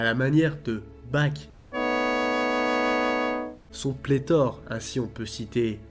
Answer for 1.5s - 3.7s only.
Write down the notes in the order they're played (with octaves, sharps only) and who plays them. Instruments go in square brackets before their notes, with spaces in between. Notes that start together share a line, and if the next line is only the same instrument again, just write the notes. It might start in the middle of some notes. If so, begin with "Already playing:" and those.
[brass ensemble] A3 B3 D#4 C#5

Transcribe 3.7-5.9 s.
sont pléthores, ainsi on peut citer